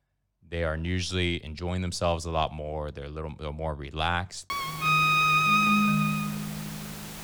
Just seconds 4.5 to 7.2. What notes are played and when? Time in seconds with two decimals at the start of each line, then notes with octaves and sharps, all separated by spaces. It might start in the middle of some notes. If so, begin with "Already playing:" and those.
Already playing: C#6
4.63 D#3
4.83 D#3 D#6
5.04 D#3
5.25 D#3
5.46 G#3
5.67 G#3
5.87 D#3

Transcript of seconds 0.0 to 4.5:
they are usually enjoying themselves a lot more. They're a little they're more relaxed.